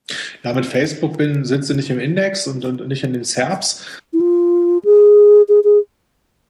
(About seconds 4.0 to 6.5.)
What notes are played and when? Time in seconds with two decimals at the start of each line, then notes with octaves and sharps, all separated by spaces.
4.13 E4
4.21 F4
4.85 G#4
5.48 G#4
5.64 G#4